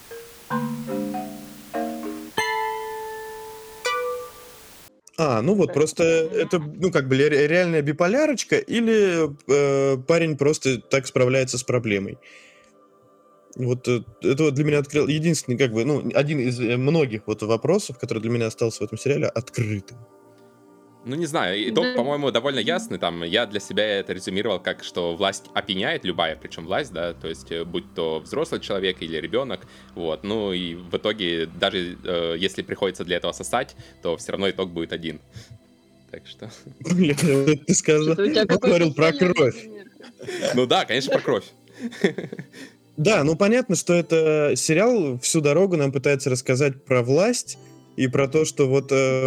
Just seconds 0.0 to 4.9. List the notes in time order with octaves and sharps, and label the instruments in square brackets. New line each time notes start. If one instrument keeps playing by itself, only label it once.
[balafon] A#4
D3 A3 A#3 B4 A#5 C6
G#3 D4 G4 C5
E5 F#5
A#3 D#4 A#4 C#5 E5 F5
D#4 G#4
[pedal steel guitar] A4 A5 B5 [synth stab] C7
[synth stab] B4 D6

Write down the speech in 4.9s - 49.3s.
А, ну вот, просто это, ну, как бы реальная биполярочка или э, парень просто так справляется с проблемой? Вот э, это вот для меня открыл единственный, как бы, ну, один из э, многих вот вопросов, который для меня остался в этом сериале открытым. Ну, не знаю, итог, да. по-моему, довольно ясный. Там я для себя это резюмировал как, что власть опьяняет, любая, причем власть, да, то есть э, будь то взрослый человек или ребенок, вот. Ну и в итоге, даже э, если приходится для этого сосать, то все равно итог будет один. Так что... Блин, ты сказал, говорил про кровь. Ну да, конечно, про кровь. Да, ну понятно, что это сериал всю дорогу нам пытается рассказать про власть, и про то, что вот э,